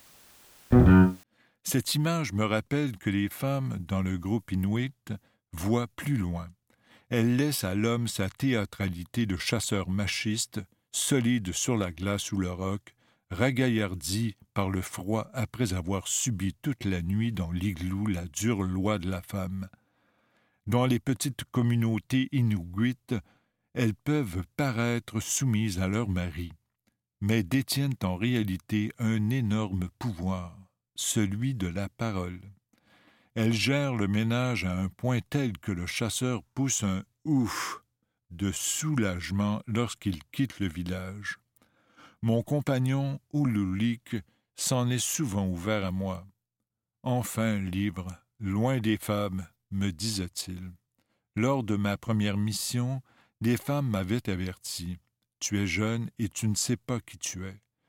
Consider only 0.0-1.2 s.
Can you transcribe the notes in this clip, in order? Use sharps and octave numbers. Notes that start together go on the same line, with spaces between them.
B2
E2
F#2